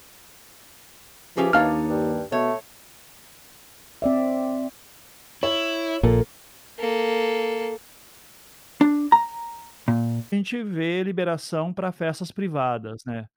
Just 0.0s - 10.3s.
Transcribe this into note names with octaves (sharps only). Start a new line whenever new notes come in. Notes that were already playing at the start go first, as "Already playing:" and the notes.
E3 F3 C#4 G4 G#4
D#2 D4 D#4 C#5 F5 F6
G2
B2 A3 C#5
C4 D5 E5
E4 C#5
A#1 A#2 A#3 A4
A#3 A4
D4
A#5
A#2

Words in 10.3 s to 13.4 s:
gente vê liberação para festas privadas, né?